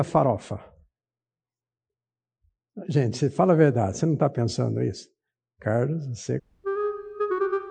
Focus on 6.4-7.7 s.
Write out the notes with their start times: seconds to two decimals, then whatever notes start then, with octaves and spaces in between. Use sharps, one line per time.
6.66 G4
6.76 G#4
7.20 G#4
7.31 F#4
7.40 G4
7.52 G4